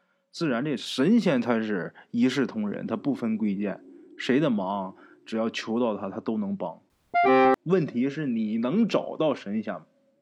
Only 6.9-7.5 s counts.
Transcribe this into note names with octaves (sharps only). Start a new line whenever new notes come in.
F5
C4 G4 G5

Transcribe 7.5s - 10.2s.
问题是你能找到神仙吗？